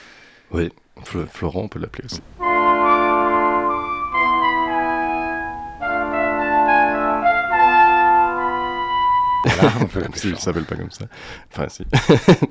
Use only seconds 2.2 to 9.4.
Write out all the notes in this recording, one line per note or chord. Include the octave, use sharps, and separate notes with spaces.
A3 D4 F4 C6
D6
C6
D6
B3 E4 C6
B5
G#5
A3 D4 F4 F5
E5
A5
G#5
E5
F5
B3 F4 A5
B5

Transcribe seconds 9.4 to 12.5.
Voilà, on peut Même l'appeler s'il Florent. s'appelle pas comme ça. Enfin, si.